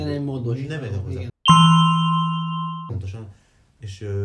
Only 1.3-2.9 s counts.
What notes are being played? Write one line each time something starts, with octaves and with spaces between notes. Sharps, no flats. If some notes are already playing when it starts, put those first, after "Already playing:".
E3 C6 F7 G7